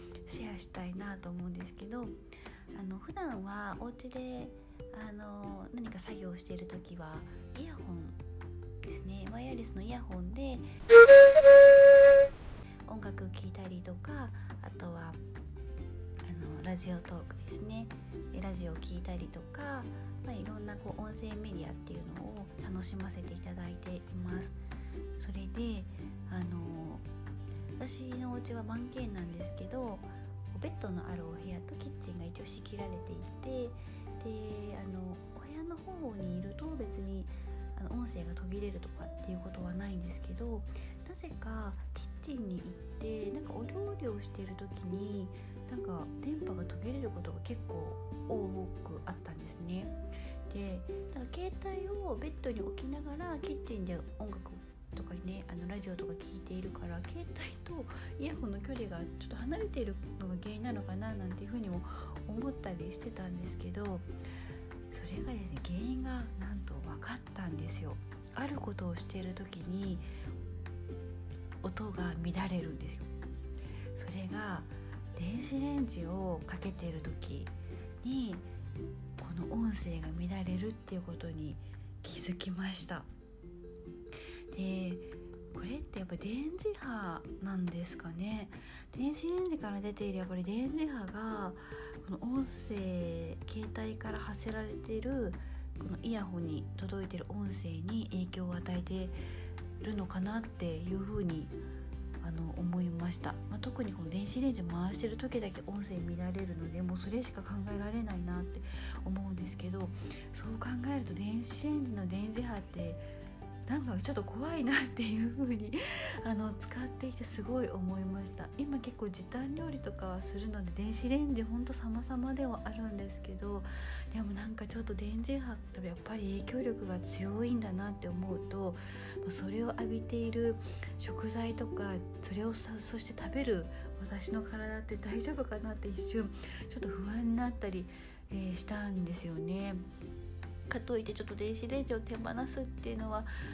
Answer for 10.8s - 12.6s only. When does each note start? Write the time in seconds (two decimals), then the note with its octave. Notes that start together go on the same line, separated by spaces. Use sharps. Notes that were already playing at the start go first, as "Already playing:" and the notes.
10.91 A#4
11.07 C#5
11.35 D#5
11.43 C#5